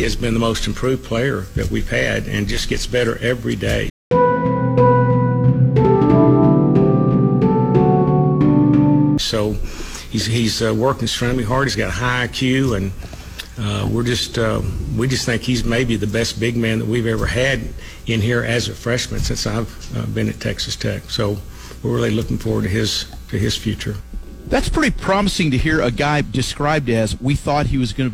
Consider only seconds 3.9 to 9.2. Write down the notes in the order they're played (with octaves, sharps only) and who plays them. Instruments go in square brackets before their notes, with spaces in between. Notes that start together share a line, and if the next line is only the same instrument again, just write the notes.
[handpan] E3 A3 C4 B4
B2 G3 C4
B2 F#3 B3 B4
E3 B3
C3 G3 C4
E3 G3 B3 A4
G4
D4
C3 F#3 A3 E4
D3 F#3 B3
B2 F#3 A3 C4 G4
C3 G3 B3
C3 F#3 B3 A4
D3 A3 C4 F#4
D3 A3 C4
B2 G3 B3 D4
D3 G3 C4 D4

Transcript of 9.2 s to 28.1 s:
So he's, he's uh, working extremely hard. He's got a high IQ and uh, we're just uh, we just think he's maybe the best big man that we've ever had in here as a freshman since I've uh, been at Texas Tech. So we're really looking forward to his to his future. That's pretty promising to hear a guy described as we thought he was going to